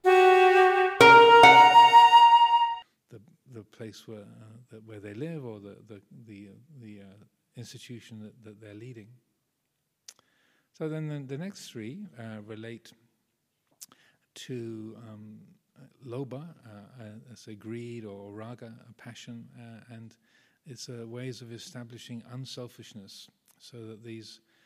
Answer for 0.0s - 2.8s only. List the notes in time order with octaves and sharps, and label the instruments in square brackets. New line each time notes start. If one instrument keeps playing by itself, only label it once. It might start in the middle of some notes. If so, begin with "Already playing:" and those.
[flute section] F#4 G4
[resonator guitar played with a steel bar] A#4 [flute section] A#5
[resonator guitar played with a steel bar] F#5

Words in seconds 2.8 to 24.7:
the, the place where, uh, the, where they live or the, the, the, the uh, institution that, that they're leading. So then the, the next three uh, relate to um, lobha, uh, as a greed or raga, a passion, uh, and it's uh, ways of establishing unselfishness so that these